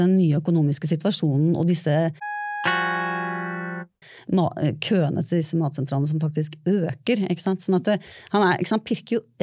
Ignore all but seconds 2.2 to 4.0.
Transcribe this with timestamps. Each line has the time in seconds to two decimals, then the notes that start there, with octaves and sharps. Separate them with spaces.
2.22 G#5
2.65 F3 G3 F#4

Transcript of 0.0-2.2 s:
den nye økonomiske situasjonen og disse